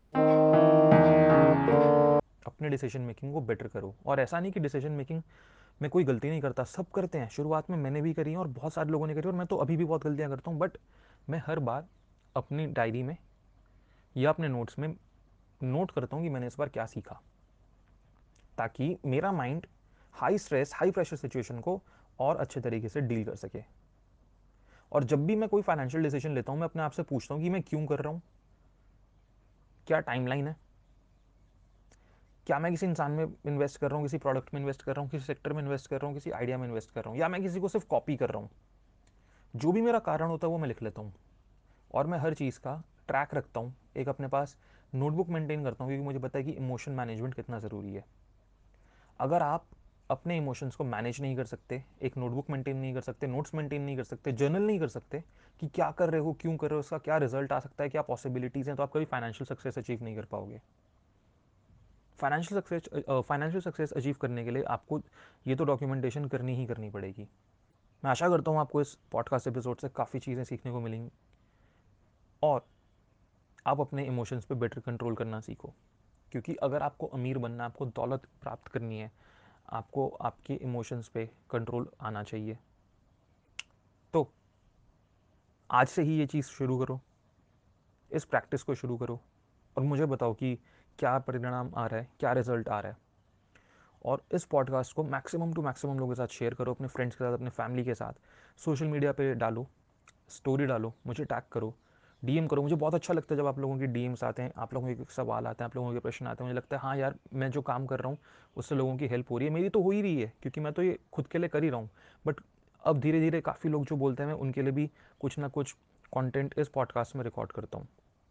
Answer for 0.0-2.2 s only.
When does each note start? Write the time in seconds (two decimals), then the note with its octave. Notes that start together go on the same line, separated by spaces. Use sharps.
0.15 D#3 C4
0.53 E3
0.92 E2
1.30 C#3
1.68 D3 A#3